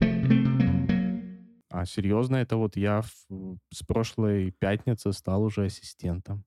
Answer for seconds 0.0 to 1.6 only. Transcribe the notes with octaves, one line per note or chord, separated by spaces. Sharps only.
C3 F3 A3
C3
A3 C4
C3
F#3 A#3
F2
F#3 A#3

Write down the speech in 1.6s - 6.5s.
А серьезно это вот я в, с прошлой пятницы стал уже ассистентом.